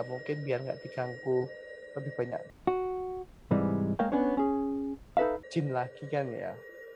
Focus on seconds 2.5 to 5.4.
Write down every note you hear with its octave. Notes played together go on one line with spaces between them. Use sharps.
F#4
G#2 C3 E3 G3 G#3
G#3 A#3 A#4 C#5 F5 G5
B3 C#4 D4 C#5
C#4 G#4
D#4 A4 B4 E5 F5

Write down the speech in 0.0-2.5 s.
mungkin biar nggak diganggu lebih banyak